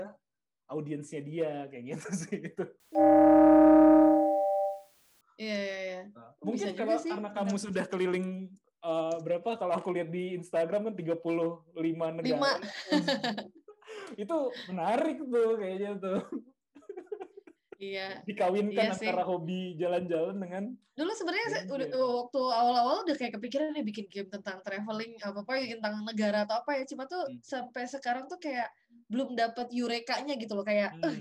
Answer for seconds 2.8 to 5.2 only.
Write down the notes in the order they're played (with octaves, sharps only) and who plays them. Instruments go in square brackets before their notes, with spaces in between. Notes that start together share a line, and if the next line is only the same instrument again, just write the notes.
[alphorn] D#4 [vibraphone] D5 G5